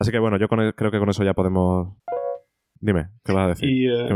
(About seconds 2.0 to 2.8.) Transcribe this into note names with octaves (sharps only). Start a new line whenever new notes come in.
B4 C#5 F5